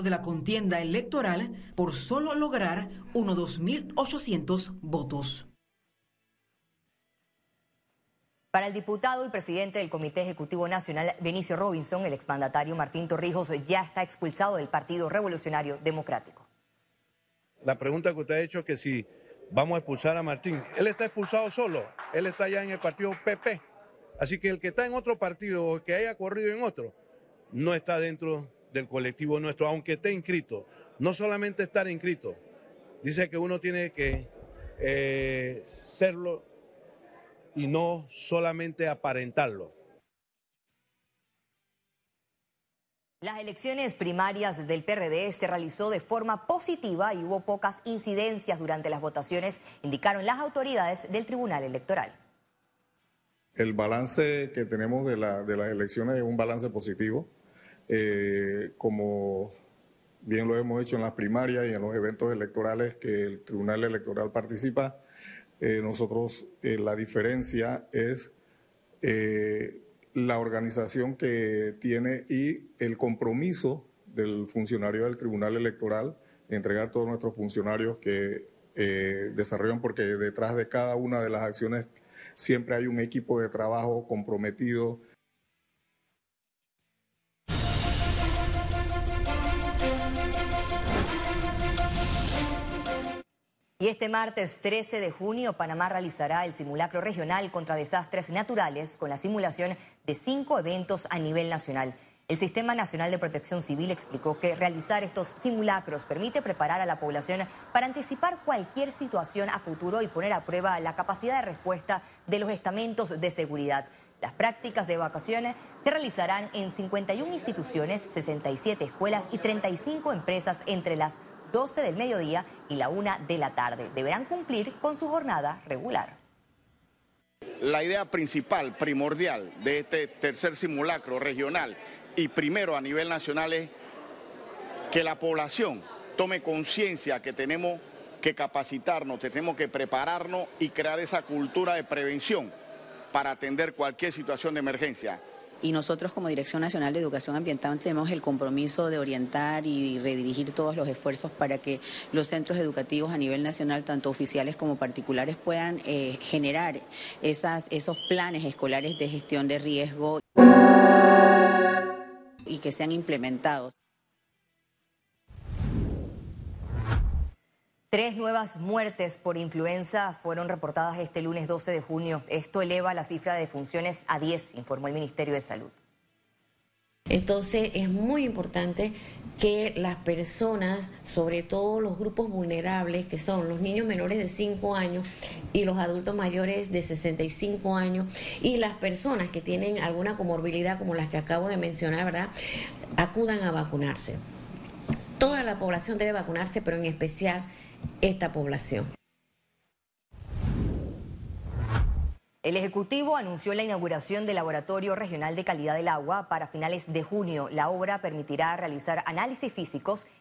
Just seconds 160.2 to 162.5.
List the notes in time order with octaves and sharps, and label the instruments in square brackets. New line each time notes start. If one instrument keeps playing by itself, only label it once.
[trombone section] A#2 G3 [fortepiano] B3 C4 [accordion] F#4 C#5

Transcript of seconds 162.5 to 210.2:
y que sean implementados. Tres nuevas muertes por influenza fueron reportadas este lunes 12 de junio. Esto eleva la cifra de defunciones a 10, informó el Ministerio de Salud. Entonces es muy importante que las personas, sobre todo los grupos vulnerables, que son los niños menores de 5 años y los adultos mayores de 65 años, y las personas que tienen alguna comorbilidad como las que acabo de mencionar, ¿verdad?, acudan a vacunarse. Toda la población debe vacunarse, pero en especial esta población. El Ejecutivo anunció la inauguración del Laboratorio Regional de Calidad del Agua para finales de junio. La obra permitirá realizar análisis físicos,